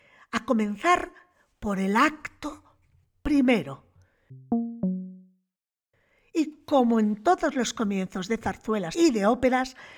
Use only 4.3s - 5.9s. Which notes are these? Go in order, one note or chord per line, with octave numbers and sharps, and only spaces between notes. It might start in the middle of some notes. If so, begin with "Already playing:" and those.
Already playing: C3
A#3
F#3